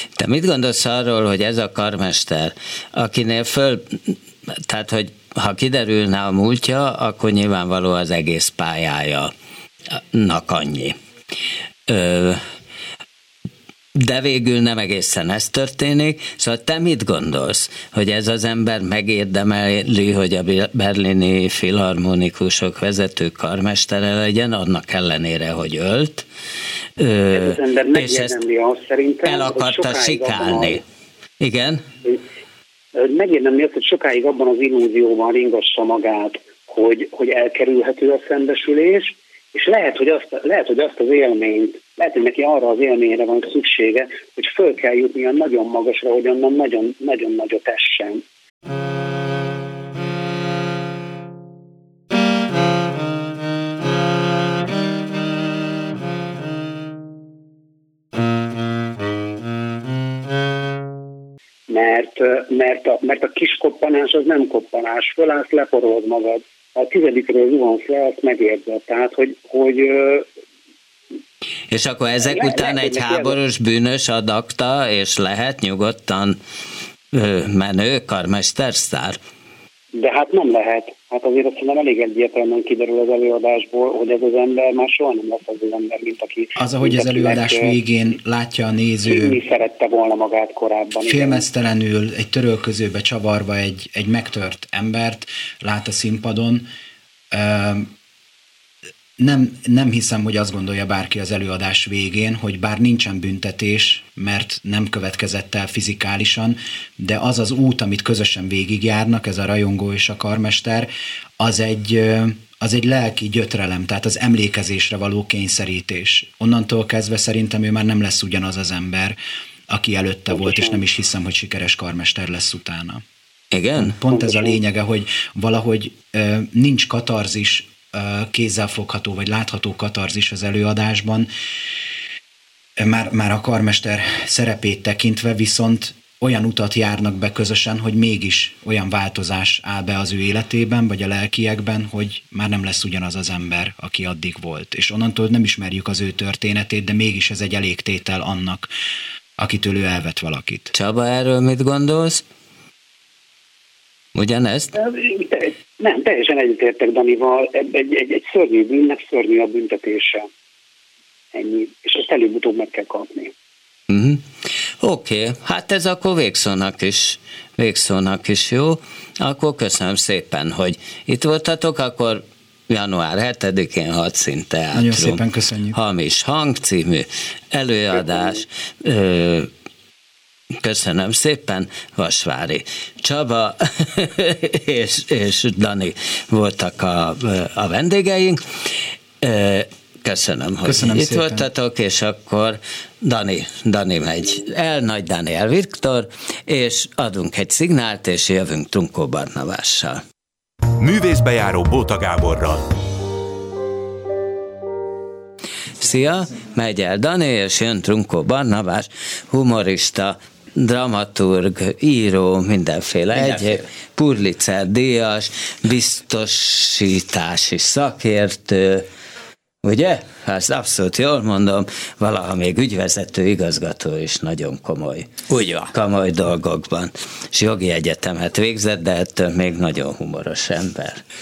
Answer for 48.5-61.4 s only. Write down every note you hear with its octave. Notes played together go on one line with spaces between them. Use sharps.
C#3 F3
C#3 F3
G3 A#3
C#3 F3
D#3
D#3
C#3 F3
D#3 G3
D#3 G3
C#3 F3
D#3
A#2
A#2
G#2
A#2
C3
C#3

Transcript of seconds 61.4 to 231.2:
Mert, mert, a, mert a kis koppanás az nem koppanás, fölállsz, leporolod magad. A tizedikről zuhansz le, azt megérzed. Tehát, hogy, hogy és akkor ezek le, után egy háborús bűnös adakta, és lehet nyugodtan menő karmestersztár? De hát nem lehet. Hát azért azt nem elég egyértelműen kiderül az előadásból, hogy ez az ember már soha nem lesz az az ember, mint aki... Az, ahogy az előadás végén látja a néző... Mi szerette volna magát korábban. Filmesztelenül, egy törölközőbe csavarva egy, egy megtört embert lát a színpadon, nem, nem hiszem, hogy azt gondolja bárki az előadás végén, hogy bár nincsen büntetés, mert nem következett el fizikálisan, de az az út, amit közösen végigjárnak, ez a rajongó és a karmester, az egy, az egy lelki gyötrelem, tehát az emlékezésre való kényszerítés. Onnantól kezdve szerintem ő már nem lesz ugyanaz az ember, aki előtte Pontosan. volt, és nem is hiszem, hogy sikeres karmester lesz utána. Igen? Pont ez a lényege, hogy valahogy nincs katarzis kézzelfogható vagy látható katarzis az előadásban, már, már a karmester szerepét tekintve, viszont olyan utat járnak be közösen, hogy mégis olyan változás áll be az ő életében, vagy a lelkiekben, hogy már nem lesz ugyanaz az ember, aki addig volt. És onnantól nem ismerjük az ő történetét, de mégis ez egy elégtétel annak, akitől ő elvet valakit. Csaba, erről mit gondolsz? Ugyanezt? Nem, teljesen egyetértek Danival. Egy, egy, egy, szörnyű bűnnek szörnyű a büntetése. Ennyi. És ezt előbb-utóbb meg kell kapni. Uh-huh. Oké, okay. hát ez akkor végszónak is, végszónak is jó. Akkor köszönöm szépen, hogy itt voltatok, akkor január 7-én hadszínteátrum. Nagyon szépen köszönjük. Hamis hang című előadás. Ö, Köszönöm szépen, Vasvári Csaba és, és Dani voltak a, a vendégeink. Köszönöm, hogy Köszönöm itt szépen. voltatok, és akkor Dani, Dani megy el, Nagy Daniel Viktor, és adunk egy szignált, és jövünk Trunkó Barnavással. Művészbejáró Bóta Gáborral. Szia, megy el Dani, és jön Trunkó Barnabás, humorista, dramaturg, író, mindenféle, mindenféle. egyéb, Purlicer díjas, biztosítási szakértő, Ugye? Hát abszolút jól mondom, valaha még ügyvezető igazgató is nagyon komoly. Úgy van. Komoly dolgokban. És jogi egyetemet végzett, de ettől még nagyon humoros ember.